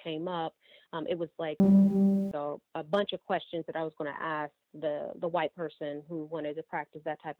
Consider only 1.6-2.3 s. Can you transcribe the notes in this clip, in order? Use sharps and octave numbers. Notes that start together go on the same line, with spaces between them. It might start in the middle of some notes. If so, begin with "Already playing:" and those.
Already playing: G3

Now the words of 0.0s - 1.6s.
came up, um, it was like